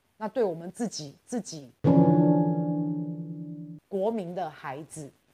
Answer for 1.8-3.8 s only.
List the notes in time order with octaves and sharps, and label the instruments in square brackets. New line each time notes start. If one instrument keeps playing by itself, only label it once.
[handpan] D3 E3 F3 C#4 D4